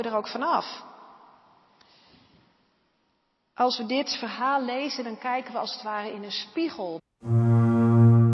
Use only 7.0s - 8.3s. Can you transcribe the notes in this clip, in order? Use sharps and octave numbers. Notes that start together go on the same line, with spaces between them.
A#2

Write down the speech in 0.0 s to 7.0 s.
er ook vanaf? Als we dit verhaal lezen, dan kijken we als het ware in een spiegel